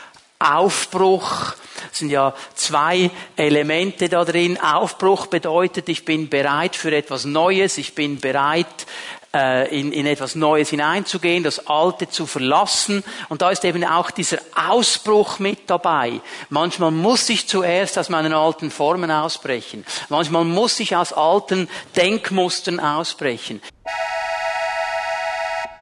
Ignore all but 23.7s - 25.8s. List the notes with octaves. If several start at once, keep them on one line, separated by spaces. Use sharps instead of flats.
E5 F#5 G#5 A#5